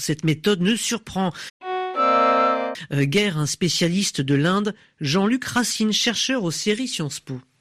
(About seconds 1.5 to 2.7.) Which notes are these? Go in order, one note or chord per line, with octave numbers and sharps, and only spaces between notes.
F#4
A#3 C4 D5 D#5 E6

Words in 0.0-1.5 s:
Cette méthode ne surprend